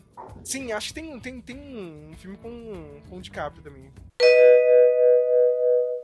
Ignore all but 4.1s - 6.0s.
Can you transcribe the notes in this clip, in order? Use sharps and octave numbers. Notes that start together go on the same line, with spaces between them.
B4 D#5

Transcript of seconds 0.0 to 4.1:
Sim, acho que tem, tem, tem um filme com, com o DiCaprio também.